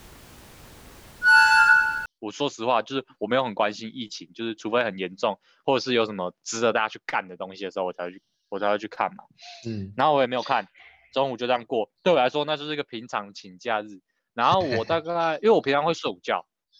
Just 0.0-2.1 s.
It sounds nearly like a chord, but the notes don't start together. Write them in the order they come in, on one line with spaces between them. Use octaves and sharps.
F#6 A5 F6 G#6